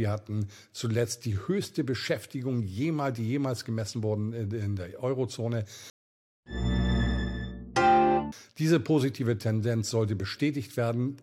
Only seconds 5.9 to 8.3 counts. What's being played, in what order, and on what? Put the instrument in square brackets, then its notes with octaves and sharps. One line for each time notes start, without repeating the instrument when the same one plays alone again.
[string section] B1 A#2 A6
[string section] D2 D4 [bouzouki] F4 G4 C5